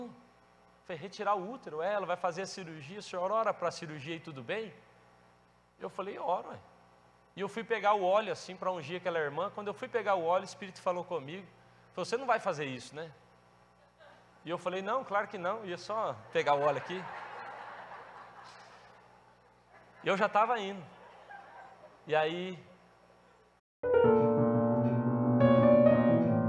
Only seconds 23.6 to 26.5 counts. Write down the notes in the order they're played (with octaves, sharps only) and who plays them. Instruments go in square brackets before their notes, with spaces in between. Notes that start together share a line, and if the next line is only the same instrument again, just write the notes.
[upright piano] B4
A#4
A#2 A4
A#2
A#2
A#2
B2
B2
B2
B2
A#2 C#5
A#2
D5
A#2
D#5
A#2
E3
A2